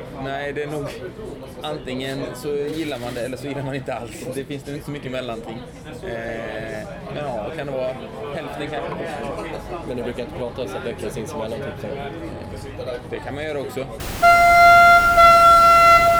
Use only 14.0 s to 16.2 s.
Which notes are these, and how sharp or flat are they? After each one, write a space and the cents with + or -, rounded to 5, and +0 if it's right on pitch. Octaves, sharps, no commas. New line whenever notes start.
F5 -15
F5 -45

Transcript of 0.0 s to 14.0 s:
Nej, det är nog antingen så gillar man det eller så gillar man inte alls. Det finns nog inte så mycket mellanting. Eh, men ja, kan det vara hälften kanske? Men ni brukar inte prata så böcker sinsemellan? Typ, så. Det kan man göra också.